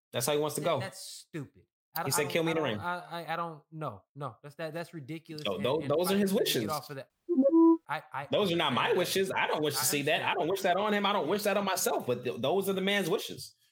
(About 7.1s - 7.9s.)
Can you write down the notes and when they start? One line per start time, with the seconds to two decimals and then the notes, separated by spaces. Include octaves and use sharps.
7.29 F4
7.36 C4
7.43 C#5
7.51 E4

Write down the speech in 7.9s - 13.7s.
I, I, Those are not my wishes. I don't wish to see that. I don't wish that on him. I don't wish that on myself. But th- those are the man's wishes.